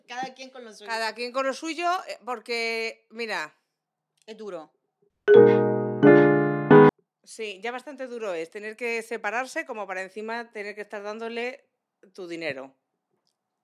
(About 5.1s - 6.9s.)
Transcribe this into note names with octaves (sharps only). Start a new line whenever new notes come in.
G#4
B2 G#3 D#4 A#4
D3 G#3 D4 F4 G#4
D#3 G#3 B3 G#4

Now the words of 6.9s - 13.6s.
sí, ya bastante duro es tener que separarse como para encima tener que estar dándole tu dinero.